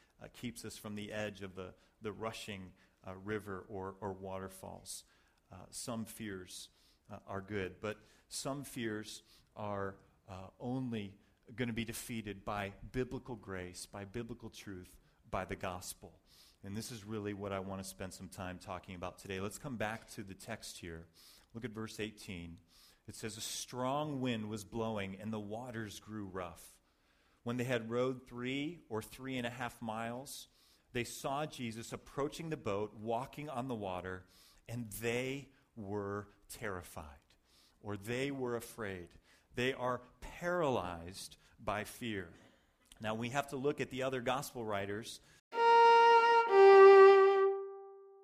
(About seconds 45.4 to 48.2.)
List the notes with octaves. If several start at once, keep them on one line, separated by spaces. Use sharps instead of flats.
A#4
G4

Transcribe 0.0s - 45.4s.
uh, keeps us from the edge of the, the rushing uh, river or, or waterfalls. Uh, some fears uh, are good, but some fears are uh, only going to be defeated by biblical grace, by biblical truth, by the gospel. And this is really what I want to spend some time talking about today. Let's come back to the text here. Look at verse 18. It says, A strong wind was blowing, and the waters grew rough. When they had rowed three or three and a half miles, they saw Jesus approaching the boat, walking on the water and they were terrified or they were afraid. They are paralyzed by fear. Now, we have to look at the other gospel writers